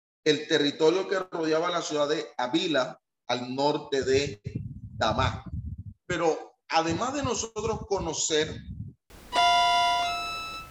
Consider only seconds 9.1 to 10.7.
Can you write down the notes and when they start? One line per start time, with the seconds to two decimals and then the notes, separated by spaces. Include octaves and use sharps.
9.33 F5 B5
10.04 E6